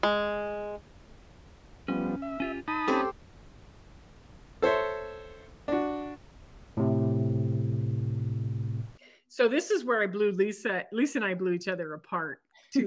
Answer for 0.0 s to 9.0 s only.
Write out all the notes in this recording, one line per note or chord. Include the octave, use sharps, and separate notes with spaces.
G#3
F3 G3 B3 C#4
E5
C#4 F4 G4
D#4 A5 B5 D#6
A3 C4 C#4 G4 A4 C5
A4 C5 C#5 E5
D4 F#4
A2 C3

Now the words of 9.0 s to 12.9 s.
So this is where I blew Lisa, Lisa and I blew each other apart two